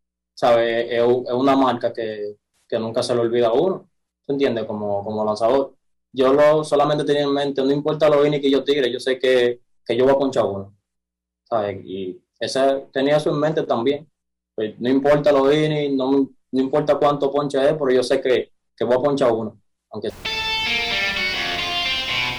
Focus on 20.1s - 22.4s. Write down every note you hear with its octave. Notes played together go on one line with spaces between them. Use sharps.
A4
A#3
G3
F#4
F2
F4
C4
B2